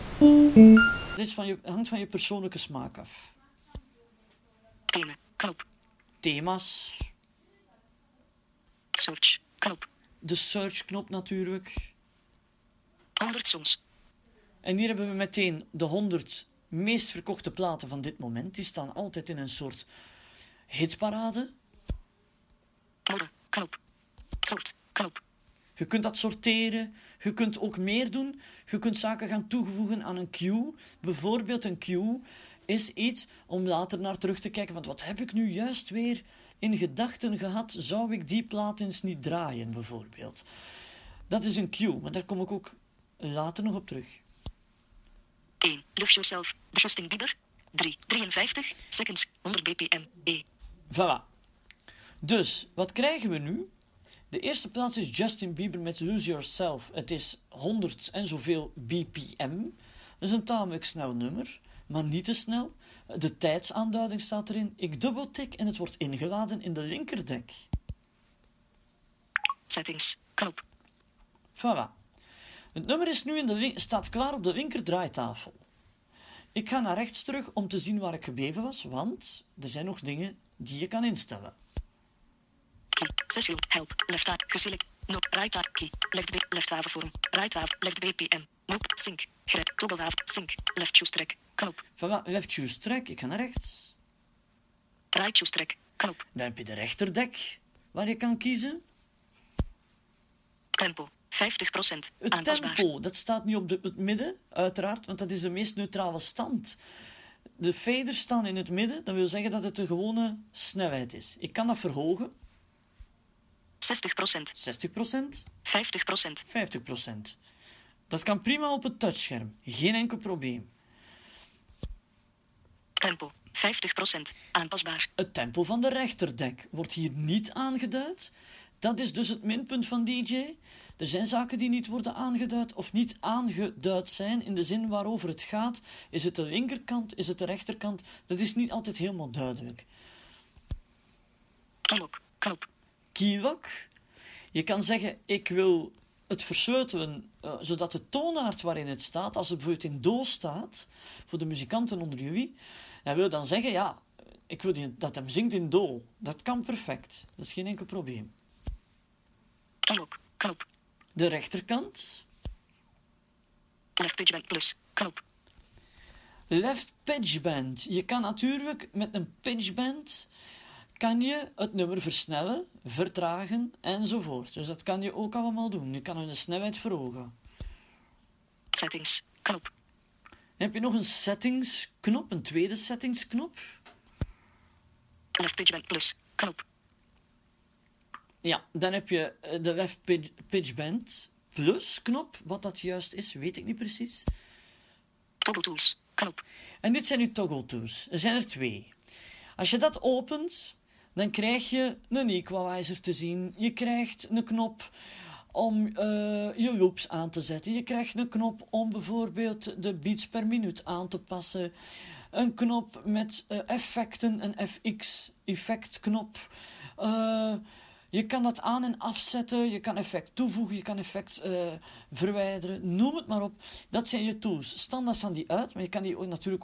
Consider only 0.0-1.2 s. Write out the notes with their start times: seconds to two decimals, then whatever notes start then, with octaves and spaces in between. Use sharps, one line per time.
0.21 D4
0.56 A3
0.77 F6